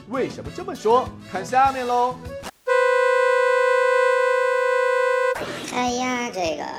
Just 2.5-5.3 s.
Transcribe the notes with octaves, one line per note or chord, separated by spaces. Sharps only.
B4 C5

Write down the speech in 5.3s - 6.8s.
胎压这个